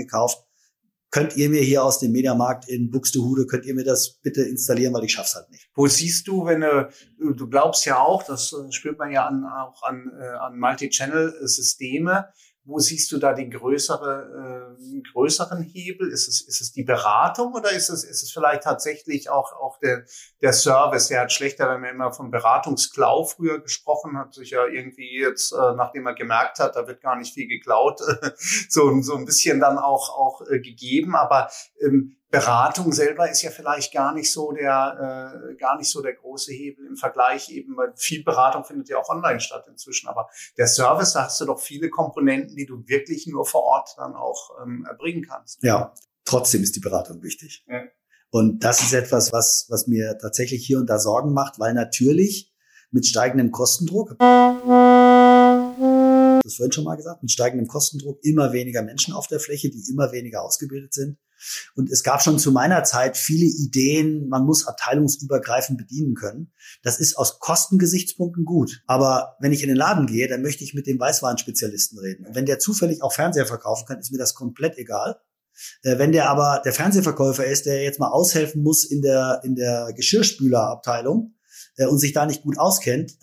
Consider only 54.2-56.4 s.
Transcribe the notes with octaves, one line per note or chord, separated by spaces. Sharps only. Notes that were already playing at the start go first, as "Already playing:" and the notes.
Already playing: B3
B3
C4